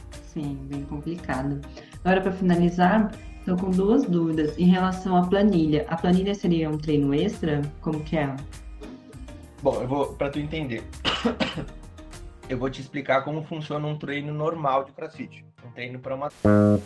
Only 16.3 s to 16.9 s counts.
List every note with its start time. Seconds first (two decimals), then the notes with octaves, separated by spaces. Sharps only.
16.45 G#2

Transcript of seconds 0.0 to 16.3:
Sim, bem complicado. Agora para finalizar, Estou com duas dúvidas em relação à planilha. A planilha seria um treino extra? Como que é? Bom, eu vou para tu entender. eu vou te explicar como funciona um treino normal de CrossFit, um treino para uma